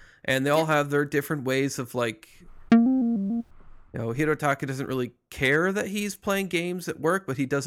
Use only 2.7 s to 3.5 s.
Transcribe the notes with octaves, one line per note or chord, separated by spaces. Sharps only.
A#3
C4
A#3
G3
A#3